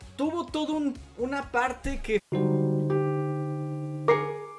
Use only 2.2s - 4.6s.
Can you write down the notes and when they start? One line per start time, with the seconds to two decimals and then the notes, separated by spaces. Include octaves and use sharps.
2.32 D3 F#3 G3 D#4 C5
2.90 G4
4.08 G#4 A#4 D6 C7 C#7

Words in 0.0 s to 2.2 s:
tuvo todo un- una parte que